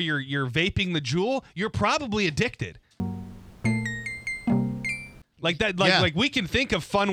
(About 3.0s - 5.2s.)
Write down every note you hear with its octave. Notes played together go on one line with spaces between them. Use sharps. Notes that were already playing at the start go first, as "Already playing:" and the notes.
Already playing: G2 F#3 A#3
A#2 A3 C7
A#6
C7
C7
C3 G3 A#3
C7
D7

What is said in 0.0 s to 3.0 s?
you're you're vaping the Juul, you're probably addicted.